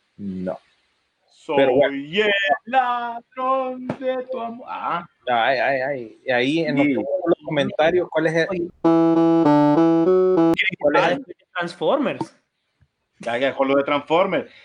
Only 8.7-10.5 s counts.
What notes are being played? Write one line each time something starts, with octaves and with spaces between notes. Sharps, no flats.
E3
E3
D3
E3
F#3
E3